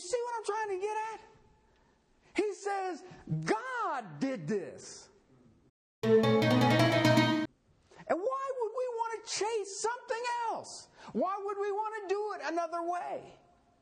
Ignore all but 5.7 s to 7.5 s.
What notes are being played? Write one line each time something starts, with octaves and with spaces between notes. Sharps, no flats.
A3
C#4
D#4
B3
C#4
D#4
E4
D#4
D#4
D#4